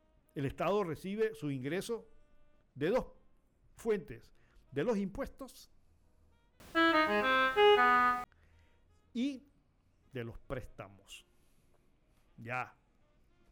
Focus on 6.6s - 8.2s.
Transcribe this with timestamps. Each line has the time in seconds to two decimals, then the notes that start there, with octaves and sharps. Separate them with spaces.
6.76 E4
6.93 D#4
7.08 G#3
7.22 C4
7.57 G#4
7.77 B3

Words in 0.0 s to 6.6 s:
El Estado recibe su ingreso de dos fuentes, de los impuestos